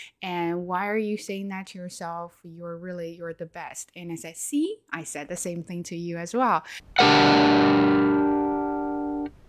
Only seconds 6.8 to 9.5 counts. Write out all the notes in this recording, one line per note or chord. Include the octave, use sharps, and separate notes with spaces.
D4 G4 A#4 F#5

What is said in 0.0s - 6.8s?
And why are you saying that to yourself? You're really, you're the best. And I said, See, I said the same thing to you as well.